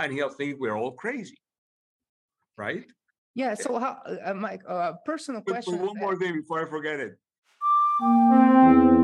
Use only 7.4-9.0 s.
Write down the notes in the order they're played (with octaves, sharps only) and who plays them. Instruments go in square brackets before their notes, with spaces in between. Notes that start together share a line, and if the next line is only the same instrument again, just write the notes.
[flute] D6
[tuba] A#3 [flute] G5
[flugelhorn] C4
[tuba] E2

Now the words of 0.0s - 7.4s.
And he'll think we're all crazy. Right? Yeah. So, how, uh, Mike, uh, personal But, question. one more thing before I forget it.